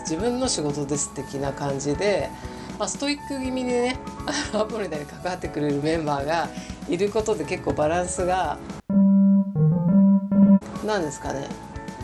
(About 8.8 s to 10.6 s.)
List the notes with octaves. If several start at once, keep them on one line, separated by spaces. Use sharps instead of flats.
G3
D#3
F3
G3
G3
G3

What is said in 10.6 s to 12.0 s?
何ですかね